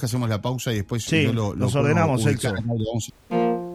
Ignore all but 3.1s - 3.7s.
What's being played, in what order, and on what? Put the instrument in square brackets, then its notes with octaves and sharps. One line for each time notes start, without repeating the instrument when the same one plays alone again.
[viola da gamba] F3 [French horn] A#3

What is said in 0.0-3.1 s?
que hacemos la pausa y después yo lo, nos ordenamos, el vamos